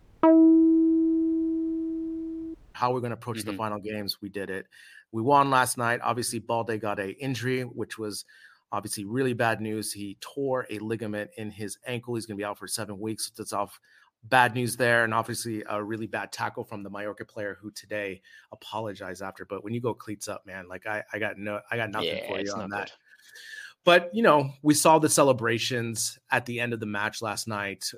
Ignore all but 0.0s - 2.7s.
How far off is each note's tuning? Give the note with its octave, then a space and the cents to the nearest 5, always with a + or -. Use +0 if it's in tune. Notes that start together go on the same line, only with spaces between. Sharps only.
E4 -25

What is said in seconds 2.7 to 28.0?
How we're going to approach mm-hmm. the final games. We did it. we won last night. Obviously, Balde got a injury, which was obviously really bad news. He tore a ligament in his ankle. He's going to be out for seven weeks. That's off bad news there, and obviously a really bad tackle from the Mallorca player who today apologized after. But when you go cleats up, man, like I, I got no, I got nothing yeah, for you on that. Good. But you know, we saw the celebrations at the end of the match last night